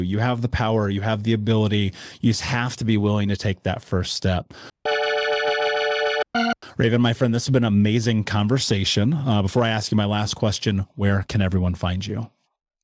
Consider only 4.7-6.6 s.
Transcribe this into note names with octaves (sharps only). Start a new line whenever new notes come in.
A4 D5 F#5 G#5 F#6
A#3 F5 F#5 F6 F#6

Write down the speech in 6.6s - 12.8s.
Raven, my friend, this has been an amazing conversation. Uh, before I ask you my last question, where can everyone find you? You?